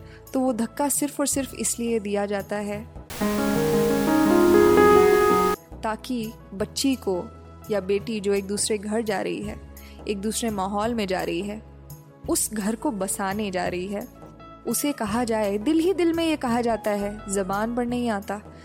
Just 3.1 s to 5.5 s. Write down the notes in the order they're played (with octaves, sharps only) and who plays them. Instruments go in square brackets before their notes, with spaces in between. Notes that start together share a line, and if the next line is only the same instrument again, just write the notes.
[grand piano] G#3
C#4
D#3
G#3
C#4
[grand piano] C#4 [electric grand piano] D#4
[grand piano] G#3
[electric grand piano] F4
[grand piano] F2
[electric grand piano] G#4
[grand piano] F2
[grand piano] F#3 [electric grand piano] G#4
[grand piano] F#4
F#4
F#3